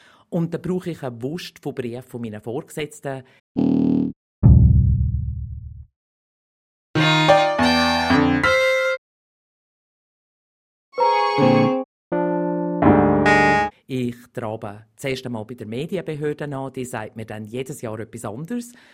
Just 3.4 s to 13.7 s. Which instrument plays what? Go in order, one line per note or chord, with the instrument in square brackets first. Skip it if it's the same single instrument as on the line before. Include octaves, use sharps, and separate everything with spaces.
[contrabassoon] D#1
[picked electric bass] D1 C2 F2
[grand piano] D#3 [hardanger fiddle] D#4 F4
[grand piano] D5 [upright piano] G5
[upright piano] E2 [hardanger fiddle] G5 A5
[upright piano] F2 D3
[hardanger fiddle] C5 [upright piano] E6 F6 [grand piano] B6
[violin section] G#4 C#6 [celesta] B4 C5 A#5
[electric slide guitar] A#2 D3 [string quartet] C4
[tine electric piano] F3 D4
[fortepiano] D2 G#2 [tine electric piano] D3 G3
[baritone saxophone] G#3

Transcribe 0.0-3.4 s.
Und dann brauche ich eine Wurst von Briefen von meinen Vorgesetzten.